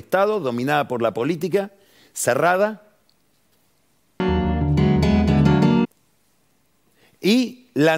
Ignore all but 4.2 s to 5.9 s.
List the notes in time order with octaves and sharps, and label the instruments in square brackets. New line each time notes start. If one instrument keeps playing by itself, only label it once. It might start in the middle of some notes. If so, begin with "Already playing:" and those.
Already playing: [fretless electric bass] F#3 [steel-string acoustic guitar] A#3 D4
[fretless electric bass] D#2
D#2
D3
[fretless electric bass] F#3 [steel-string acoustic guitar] G#3 B3
[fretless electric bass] D#2
[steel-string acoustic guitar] G#3 B3
[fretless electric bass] D#2
[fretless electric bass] D3 [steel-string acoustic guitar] G#3 B3
[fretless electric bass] F#3 [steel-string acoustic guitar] A#3 D4
[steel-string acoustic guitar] A#3 D4